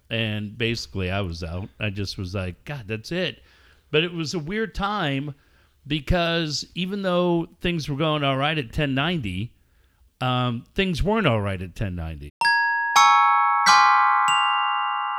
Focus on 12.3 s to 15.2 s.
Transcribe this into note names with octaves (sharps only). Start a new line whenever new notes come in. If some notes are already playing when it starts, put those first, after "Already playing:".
A#5 G#6
G#5 A#5 C#6 E6 C#7
G#5 C6 D6 F6 G6 B6
F7